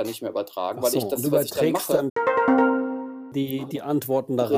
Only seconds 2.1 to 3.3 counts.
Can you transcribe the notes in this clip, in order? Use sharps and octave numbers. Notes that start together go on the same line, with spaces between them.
A#4
C5
A#4
C4
A#4